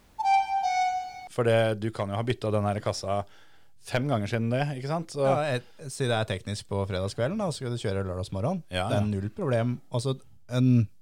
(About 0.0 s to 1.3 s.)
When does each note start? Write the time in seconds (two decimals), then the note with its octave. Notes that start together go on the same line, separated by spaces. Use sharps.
0.19 A5
0.23 G5
0.63 F#5